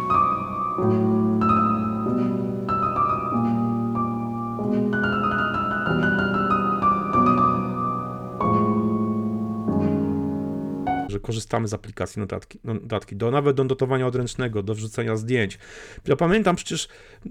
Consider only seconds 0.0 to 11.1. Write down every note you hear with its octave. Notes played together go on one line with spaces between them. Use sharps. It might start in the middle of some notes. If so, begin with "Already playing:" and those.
Already playing: B2 F#3 C#6
D#6
D6
A2 F#3
E6
D#6
E6
B2 G3
E6
D#6
D6
D#6
A#2 G3
D6
G#3
B2
F#6
F6
E6
D#6
F#6
F6
E6
F#6
E2 B2 G3 F6
F#6
F6
E6
D#6
D6
B2 F#3 D6
D#6
D6
A2 F3 G#3 C#6
F#2 D#3 G#3
F#5